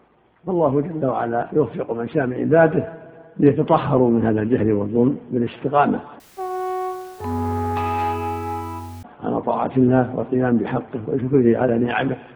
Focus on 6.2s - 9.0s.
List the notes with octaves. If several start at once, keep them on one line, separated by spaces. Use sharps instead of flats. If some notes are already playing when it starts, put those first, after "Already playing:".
F#4
F#2 B3 G#4
E4 G#5 D#6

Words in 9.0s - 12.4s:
على طاعة الله والقيام بحقه وشكره على نعمه.